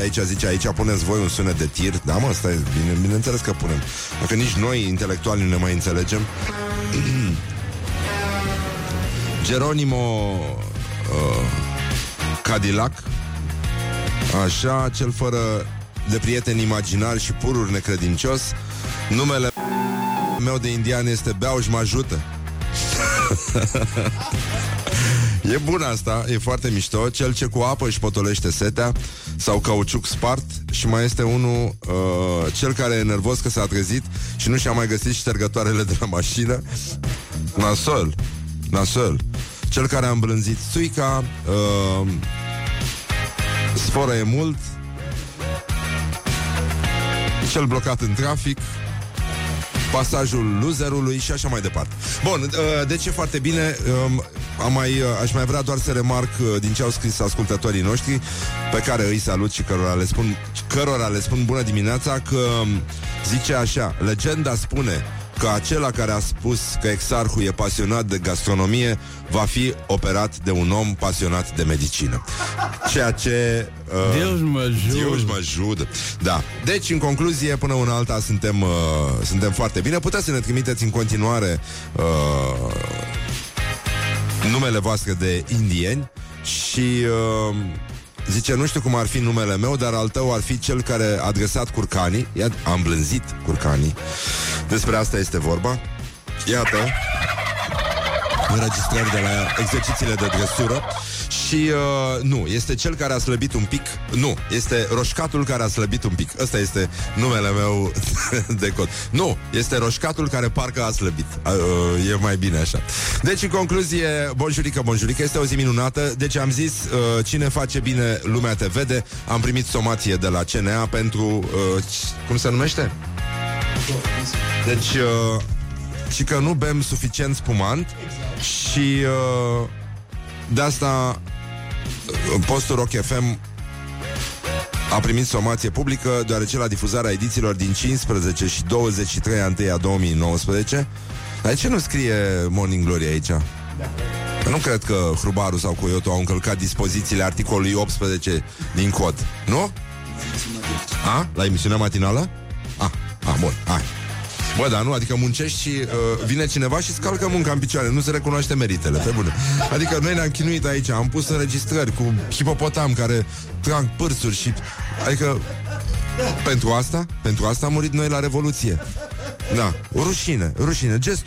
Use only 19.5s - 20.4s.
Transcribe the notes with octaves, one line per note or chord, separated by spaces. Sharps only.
C2 B2 G3 G#5
A5
A5
C3 D#3 F#3 G#5